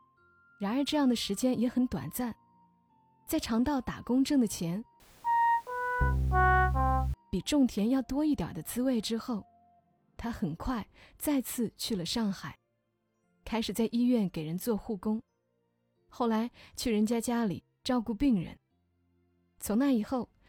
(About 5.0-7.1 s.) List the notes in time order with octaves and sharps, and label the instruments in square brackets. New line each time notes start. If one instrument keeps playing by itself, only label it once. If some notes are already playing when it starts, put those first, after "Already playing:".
[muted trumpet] A#5
B4
[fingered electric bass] C2
[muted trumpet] F#4
C4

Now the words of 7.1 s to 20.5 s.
比种田要多一点的滋味之后，她很快再次去了上海，开始在医院给人做护工，后来去人家家里。照顾病人。从那以后，